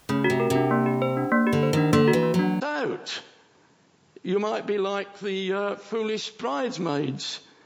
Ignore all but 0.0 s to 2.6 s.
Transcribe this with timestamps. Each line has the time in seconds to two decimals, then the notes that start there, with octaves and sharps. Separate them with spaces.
0.09 C#3 A3
0.24 F#4
0.30 C3
0.40 A#4
0.50 C3
0.56 D4
0.71 A#3
0.86 G4
1.02 C5
1.17 D4
1.32 A#3
1.47 G4
1.53 D3
1.63 C5
1.73 D#3 D4
1.93 D3 A#3
2.08 F#4
2.13 E3
2.23 A#3
2.34 F#3
2.39 D4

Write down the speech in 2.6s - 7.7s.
out. You might be like the uh, foolish bridesmaids